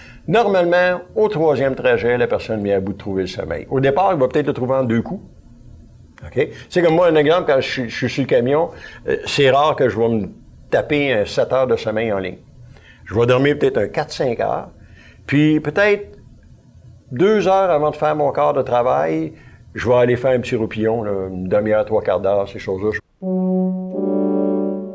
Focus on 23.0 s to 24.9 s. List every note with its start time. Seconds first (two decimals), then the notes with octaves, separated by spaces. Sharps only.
23.23 F#3
23.93 G3 A3 D4 F#4 C#5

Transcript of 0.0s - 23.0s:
Normalement, au troisième trajet, la personne vient à bout de trouver le sommeil. Au départ, il va peut-être le trouver en deux coups. OK? C'est comme moi, un exemple, quand je, suis sur le camion, euh, c'est rare que je vais me taper un 7 heures de sommeil en ligne. Je vais dormir peut-être un 4-5 heures, puis peut-être deux heures avant de faire mon quart de travail, je vais aller faire un petit roupillon, une demi-heure, trois quarts d'heure, ces choses-là, je